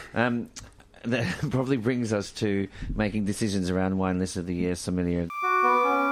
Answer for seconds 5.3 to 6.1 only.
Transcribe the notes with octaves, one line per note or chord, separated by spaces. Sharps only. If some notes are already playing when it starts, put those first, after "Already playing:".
Already playing: D6
F#4
B3
C#4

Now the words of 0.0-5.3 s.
um, that probably brings us to making decisions around wine list of the year, sommelier of